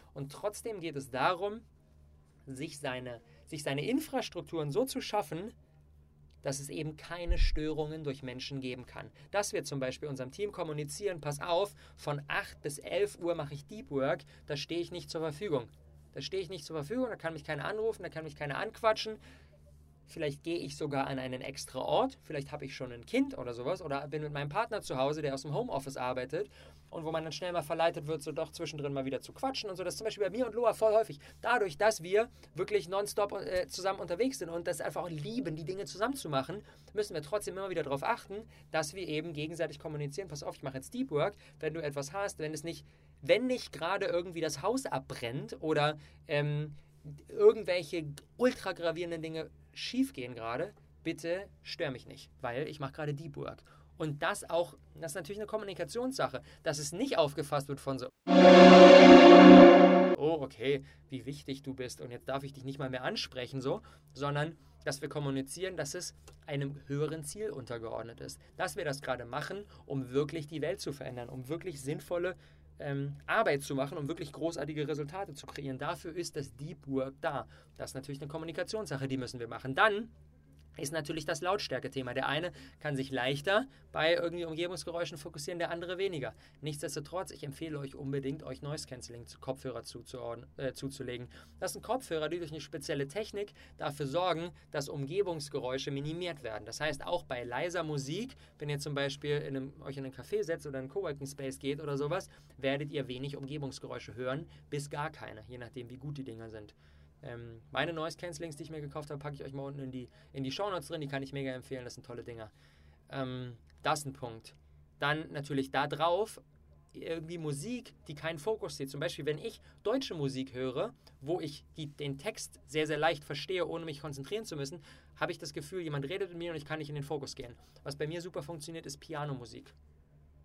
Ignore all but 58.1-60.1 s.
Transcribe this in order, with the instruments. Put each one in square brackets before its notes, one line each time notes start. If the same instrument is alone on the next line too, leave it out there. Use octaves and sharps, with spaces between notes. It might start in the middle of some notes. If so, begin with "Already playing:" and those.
[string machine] F#3 C4 D4 F4 C#5 F5